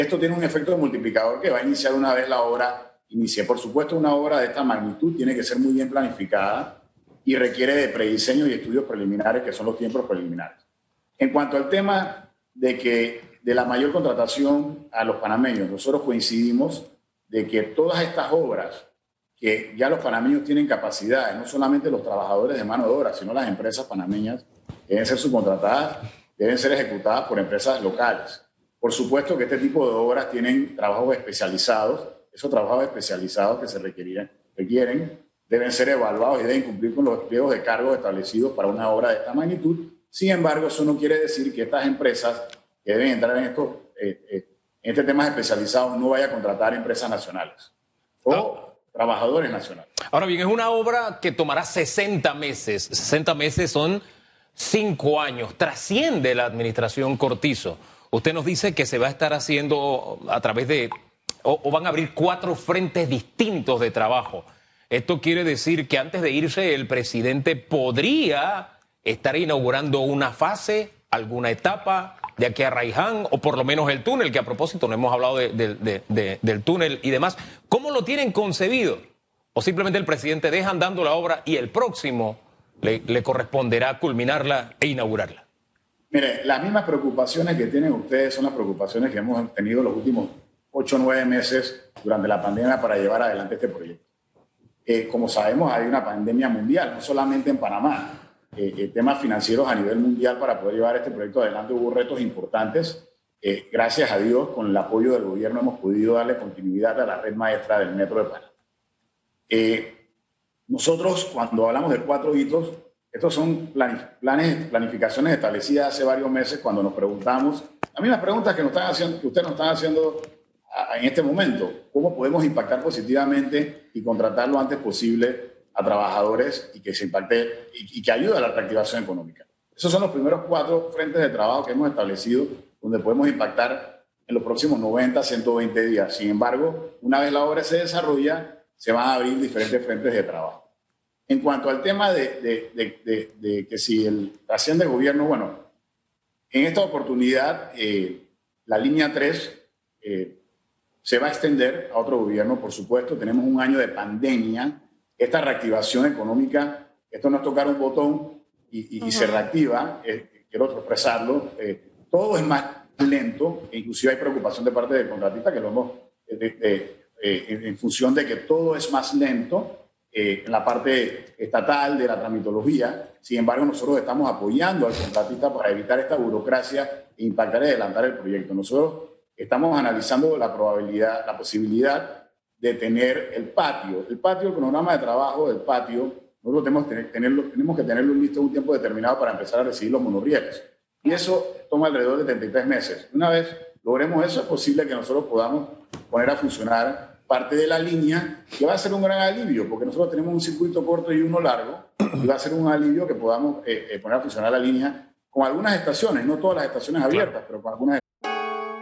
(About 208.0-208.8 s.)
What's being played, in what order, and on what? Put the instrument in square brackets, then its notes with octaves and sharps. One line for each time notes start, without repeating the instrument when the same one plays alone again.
[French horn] A3 [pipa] G#4 [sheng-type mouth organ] F#5 G5 [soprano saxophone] C#6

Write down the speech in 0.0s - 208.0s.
esto tiene un efecto de multiplicador que va a iniciar una vez la obra inicie. Por supuesto, una obra de esta magnitud tiene que ser muy bien planificada y requiere de prediseño y estudios preliminares, que son los tiempos preliminares. En cuanto al tema de que de la mayor contratación a los panameños, nosotros coincidimos de que todas estas obras que ya los panameños tienen capacidad, no solamente los trabajadores de mano de obra, sino las empresas panameñas, deben ser subcontratadas, deben ser ejecutadas por empresas locales. Por supuesto que este tipo de obras tienen trabajos especializados, esos trabajos especializados que se requieren, requieren deben ser evaluados y deben cumplir con los pliegos de cargos establecidos para una obra de esta magnitud sin embargo, eso no quiere decir que estas empresas que deben entrar en, esto, eh, eh, en este no vaya a contratar empresas nacionales o ah. Trabajadores nacionales. Ahora bien, es una obra que tomará 60 meses. 60 meses son 5 años. Trasciende la administración Cortizo. Usted nos dice que se va a estar haciendo a través de, o van a abrir cuatro frentes distintos de trabajo. Esto quiere decir que antes de irse el presidente podría estar inaugurando una fase, alguna etapa de aquí a Raiján o por lo menos el túnel, que a propósito no hemos hablado del túnel y demás. ¿Cómo lo tienen concebido? ¿O simplemente el presidente deja andando la obra y el próximo le, corresponderá culminarla e inaugurarla? Mire, las mismas preocupaciones que tienen ustedes son las preocupaciones que hemos tenido los últimos ocho o nueve meses durante la pandemia para llevar adelante este proyecto. Eh, como sabemos, hay una pandemia mundial, no solamente en Panamá. Eh, eh, temas financieros a nivel mundial para poder llevar este proyecto adelante. Hubo retos importantes. Eh, gracias a Dios, con el apoyo del gobierno hemos podido darle continuidad a la red maestra del Metro de Panamá. nosotros, cuando hablamos de cuatro hitos, estos son planes, planificaciones establecidas hace varios meses cuando nos preguntamos las mismas preguntas que, nos están haciendo, que ustedes nos están haciendo en este momento. ¿Cómo podemos impactar positivamente y contratar lo antes posible a trabajadores y que se impacte y, que ayude a la reactivación económica? Esos son los primeros cuatro frentes de trabajo que hemos establecido donde podemos impactar en los próximos 90, 120 días. Sin embargo, una vez la obra se desarrolla, se van a abrir diferentes frentes de trabajo. En cuanto al tema de, de, que si el, la de gobierno, bueno, en esta oportunidad eh, la línea 3 eh, se va a extender a otro gobierno, por supuesto. Tenemos un año de pandemia. Esta reactivación económica, esto no es tocar un botón y, se reactiva, eh, quiero expresarlo. todo es más lento, e inclusive hay preocupación de parte del contratista que lo hemos, en función de que todo es más lento eh, en la parte estatal de la tramitología. Sin embargo, nosotros estamos apoyando al contratista para evitar esta burocracia e impactar y adelantar el proyecto. Nosotros estamos analizando la probabilidad, la posibilidad de tener el patio. El patio, el cronograma de trabajo del patio, nosotros tenemos, tenerlo, tenemos que tenerlo listo un tiempo determinado para empezar a recibir los monorrieles. Y eso toma alrededor de 33 meses. Una vez logremos eso, es posible que nosotros podamos poner a funcionar parte de la línea, que va a ser un gran alivio, porque nosotros tenemos un circuito corto y uno largo, y va a ser un alivio que podamos eh, eh, poner a funcionar la línea con algunas estaciones, no todas las estaciones abiertas, pero con algunas